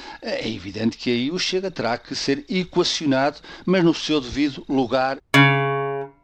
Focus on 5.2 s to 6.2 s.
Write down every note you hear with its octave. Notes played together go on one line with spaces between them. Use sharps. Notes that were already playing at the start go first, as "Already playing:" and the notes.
C#3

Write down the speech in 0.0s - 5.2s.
é evidente que aí o Chega terá que ser equacionado, mas no seu devido lugar